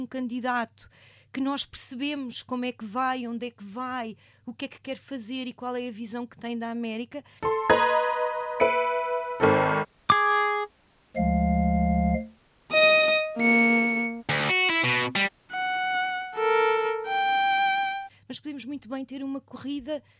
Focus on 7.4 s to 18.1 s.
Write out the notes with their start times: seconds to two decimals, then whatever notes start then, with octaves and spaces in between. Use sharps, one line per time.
7.43 A4 C6
7.70 B4 D#5 A#5 C6 G#6
8.60 B4 E5 C#7 D7
9.40 G#1 D#3 C4 A4
10.10 G#4 D6
11.16 D2 F3 G#3 F5
12.72 D#5 D#6
13.37 A#3 C#7
14.29 D2
14.49 F#4
14.70 E4
14.84 B2
15.16 G3
15.52 F#5
16.35 A4 A#4
17.07 G5